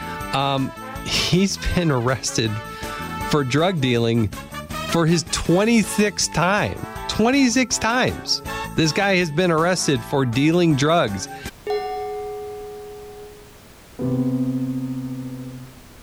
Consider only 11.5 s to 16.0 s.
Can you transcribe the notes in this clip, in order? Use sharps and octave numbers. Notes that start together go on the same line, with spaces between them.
G#4 F#5
C3 B3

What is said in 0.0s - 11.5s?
Um, he's been arrested for drug dealing for his 26th time. 26 times. This guy has been arrested for dealing drugs.